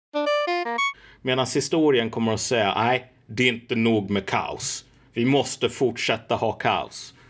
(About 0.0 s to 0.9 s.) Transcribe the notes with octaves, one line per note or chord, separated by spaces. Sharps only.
D4
D5
F4
A#3
C#6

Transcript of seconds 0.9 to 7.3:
Medan historien kommer att säga nej, det är inte nog med kaos. Vi måste fortsätta ha kaos.